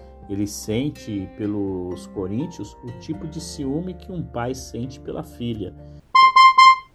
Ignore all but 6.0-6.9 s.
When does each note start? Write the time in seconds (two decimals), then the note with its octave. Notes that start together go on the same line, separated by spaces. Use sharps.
6.15 C6
6.36 C6
6.58 C6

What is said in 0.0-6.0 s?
Ele sente pelos coríntios o tipo de ciúme que um pai sente pela filha.